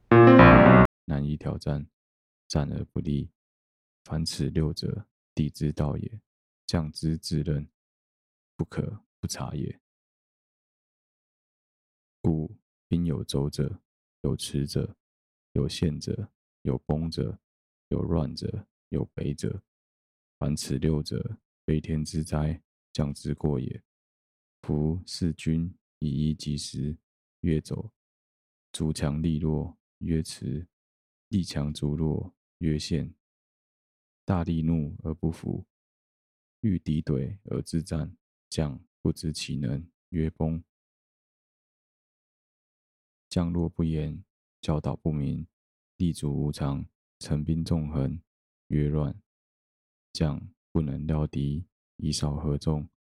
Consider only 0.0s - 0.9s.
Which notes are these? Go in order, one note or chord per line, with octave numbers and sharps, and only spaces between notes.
A#2
C4
A#1
C2
B1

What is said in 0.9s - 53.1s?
难以挑战，战而不利。凡此六者，敌之道也。将之自任，不可不察也。故。兵有走者，有驰者，有陷者，有崩者，有乱者，有北者。凡此六者，非天之灾，将之过也。夫事君以一击十，曰走；卒强力弱，曰驰；力强卒弱，曰陷。大力怒而不服，欲敌怼而自战，将不知其能，曰崩。将若不严，教导不明，立足无常，成兵纵横，曰乱。将不能料敌，以少合众，